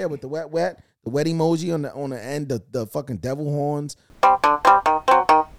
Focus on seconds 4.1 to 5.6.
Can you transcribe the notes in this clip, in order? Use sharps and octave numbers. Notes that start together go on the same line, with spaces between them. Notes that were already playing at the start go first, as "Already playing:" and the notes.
G3 C4
D3
G3 C4
D#3
F#3 C4
D#3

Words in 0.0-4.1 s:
Yeah, with the wet wet, the wet emoji on the on the end, the the fucking devil horns